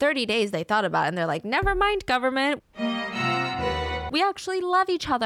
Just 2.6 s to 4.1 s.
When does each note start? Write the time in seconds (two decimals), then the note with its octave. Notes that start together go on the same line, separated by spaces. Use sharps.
2.77 G3 A#3 D#5
3.14 C3 F4 F#5 A#5 E6
3.57 D#2 B4 F#5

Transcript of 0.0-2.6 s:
30 days, they thought about it and they're like, never mind, government.